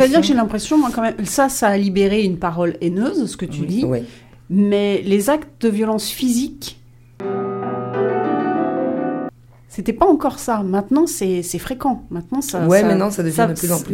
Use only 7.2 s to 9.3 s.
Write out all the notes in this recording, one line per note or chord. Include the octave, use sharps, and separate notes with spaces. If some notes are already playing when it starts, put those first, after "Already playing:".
Already playing: B2 G3 F#4
B2
B2
A3 G4 B4
F#4 A4
E3 D4 F#4
D4 F#4
E3 C4 E4
C4 E4
E3
D4 F#4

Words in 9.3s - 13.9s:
c'était pas encore ça. Maintenant, c'est c'est fréquent. Maintenant, ça. Ouais, maintenant, ça devient ça- de plus en plus.